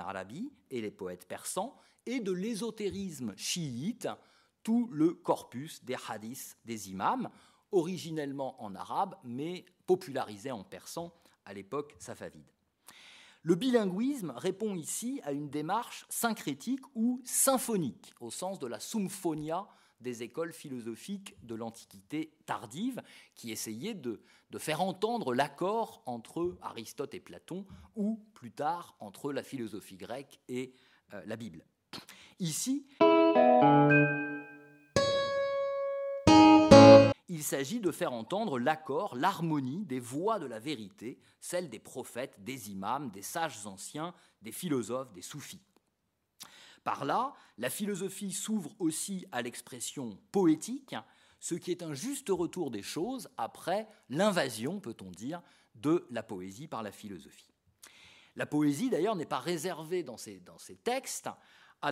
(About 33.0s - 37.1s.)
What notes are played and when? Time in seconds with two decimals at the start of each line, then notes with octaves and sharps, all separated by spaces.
33.01 E4 G#4
33.35 B3 D#5 E5
33.62 D3 G#5
33.90 G6 D#7
34.96 C#5
36.27 D#4 G#4
36.71 A2 C#4 C5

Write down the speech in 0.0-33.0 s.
Arabi et les poètes persans, et de l'ésotérisme chiite, tout le corpus des hadiths des imams, originellement en arabe, mais popularisé en persan à l'époque safavide. Le bilinguisme répond ici à une démarche syncrétique ou symphonique, au sens de la symphonia des écoles philosophiques de l'Antiquité tardive, qui essayaient de, faire entendre l'accord entre Aristote et Platon, ou plus tard entre la philosophie grecque et euh, la Bible. Ici,